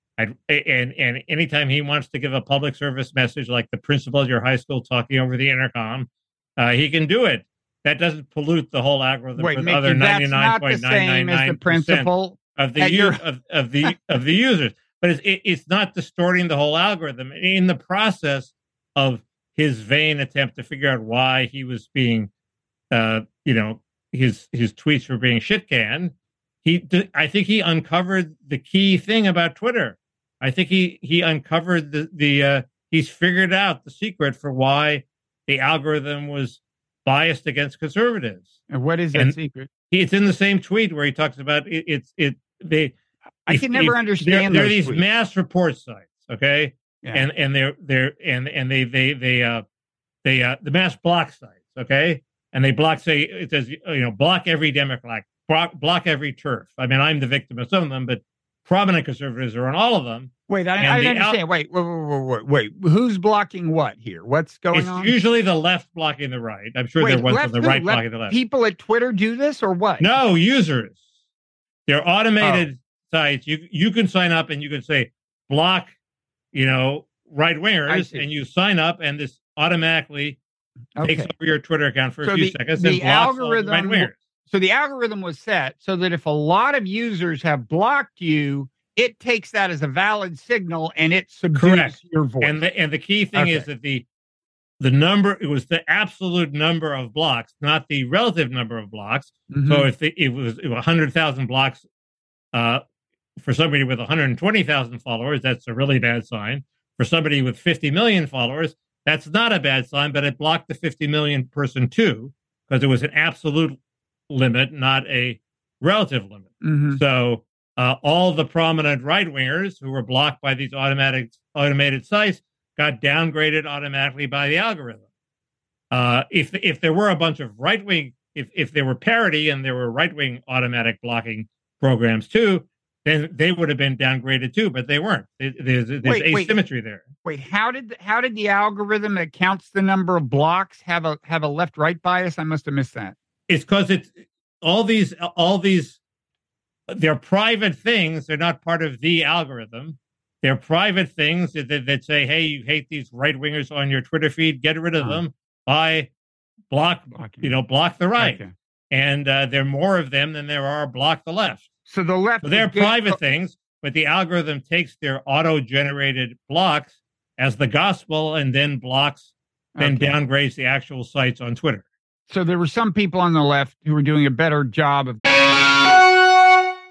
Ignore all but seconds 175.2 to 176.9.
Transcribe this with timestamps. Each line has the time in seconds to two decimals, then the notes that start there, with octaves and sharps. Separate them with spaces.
175.26 C#3 C#5
175.53 C#3 F6
175.85 F#4 F#5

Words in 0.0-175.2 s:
And, and and anytime he wants to give a public service message, like the principal of your high school talking over the intercom, uh, he can do it. That doesn't pollute the whole algorithm Wait, for the other Mickey, ninety that's nine point nine as the principle. of the your- of, of the of the users. But it's it, it's not distorting the whole algorithm. In the process of his vain attempt to figure out why he was being, uh, you know, his his tweets were being shit canned. He, I think he uncovered the key thing about Twitter. I think he he uncovered the the uh, he's figured out the secret for why the algorithm was biased against conservatives. And what is that And- secret? He, it's in the same tweet where he talks about it, it's it they I if- can never if- understand There, there are these tweets. mass report sites, okay, Yeah. and and they're they're and and they they they uh they uh the mass block sites, okay, and they block say it says you know block every Democrat, block block every TERF. I mean, I'm the victim of some of them, but prominent conservatives are on all of them. Wait, I, I don't understand. wait, wait, wait, wait, wait, wait. Who's blocking what here? What's going on? it's on? usually the left blocking the right. I'm sure Wait, there are ones on the right blocking the left. People at Twitter do this or what? No, users. They're Oh. automated sites. You you can sign up and you can say block, you know, right wingers, and you sign up, and this automatically takes over your Twitter account for a few the- seconds the and blocks all the algorithm right wingers. So the algorithm was set so that if a lot of users have blocked you, it takes that as a valid signal and it subdues Correct. your voice. And the and the key thing is that the the number it was the absolute number of blocks, not the relative number of blocks. Mhm. So if the, it was hundred thousand blocks uh, for somebody with one hundred twenty thousand followers, that's a really bad sign. for somebody with 50 million followers, that's not a bad sign, but it blocked the 50 million person too, because it was an absolute limit, not a relative limit. Mhm. So uh, all the prominent right wingers who were blocked by these automatic automated sites got downgraded automatically by the algorithm. Uh, if if there were a bunch of right wing, if if there were parity and there were right wing automatic blocking programs too, then they would have been downgraded too, but they weren't. There's, there's Wait, wait. asymmetry there. Wait, how did how did the algorithm that counts the number of blocks have a have a left right bias? I must have missed that. It's because it's all these all these they're private things. They're not part of the algorithm. They're private things that, that, that say, "Hey, you hate these right wingers on your Twitter feed. Get rid of Oh. them by block. You know, block the right." Okay. And uh, there are more of them than there are block the left. So the left So they're would get- private things, but the algorithm takes their auto-generated blocks as the gospel and then blocks, then Okay. downgrades the actual sites on Twitter. So there were some people on the left who were doing a better job of